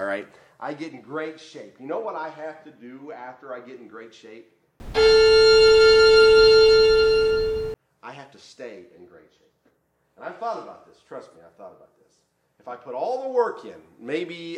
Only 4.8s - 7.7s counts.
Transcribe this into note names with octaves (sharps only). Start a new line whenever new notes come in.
A4 F6